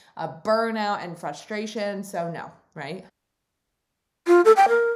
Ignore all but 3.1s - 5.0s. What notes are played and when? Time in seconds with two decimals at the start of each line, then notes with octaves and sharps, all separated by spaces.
4.27 F4
4.45 A4
4.57 G5
4.69 A#4